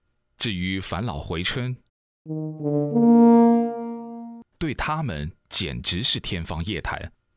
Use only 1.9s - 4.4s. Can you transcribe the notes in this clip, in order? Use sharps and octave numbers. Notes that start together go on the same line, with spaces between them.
D#3
D3
A#3